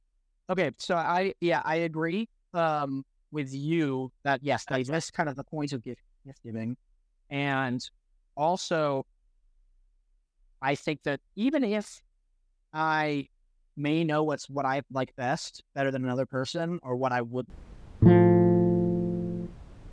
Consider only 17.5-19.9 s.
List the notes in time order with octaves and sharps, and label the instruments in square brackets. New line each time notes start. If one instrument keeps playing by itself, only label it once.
[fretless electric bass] A2 F3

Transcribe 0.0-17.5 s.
Okay, so I yeah I agree um, with you that yes that, that's kind of the point of gift, gift giving, and also I think that even if I may know what's what I like best better than another person or what I would